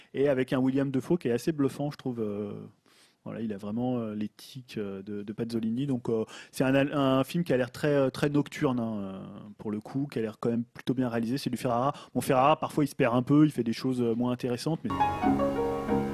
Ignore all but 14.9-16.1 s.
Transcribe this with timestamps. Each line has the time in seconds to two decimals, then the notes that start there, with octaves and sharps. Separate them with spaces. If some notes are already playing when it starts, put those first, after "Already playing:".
Already playing: F#2 C#3 A#5 C#6
15.00 G#5
15.22 C#2 C#3 F#5
15.39 C#5
15.56 A#4
15.88 C#2 A#4
15.91 C#3